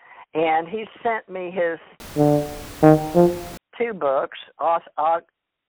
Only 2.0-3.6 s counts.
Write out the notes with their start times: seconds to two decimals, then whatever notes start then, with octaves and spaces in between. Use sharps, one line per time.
2.17 D3
2.83 D#3
3.15 F3